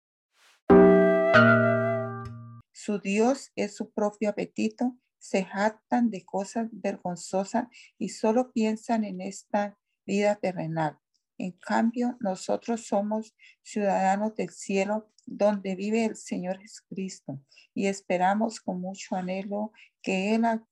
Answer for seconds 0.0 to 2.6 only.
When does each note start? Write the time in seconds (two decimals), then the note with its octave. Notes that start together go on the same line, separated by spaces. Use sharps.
0.70 F#3 B3 D#4 G4 E5
1.34 A#2 A#3 D#5 F6 F#6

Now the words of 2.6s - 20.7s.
Su Dios es su propio apetito se jactan de cosas vergonzosas y solo piensan en esta vida terrenal. En cambio, nosotros somos ciudadanos del cielo donde vive el Señor Jesucristo y esperamos con mucho anhelo que Él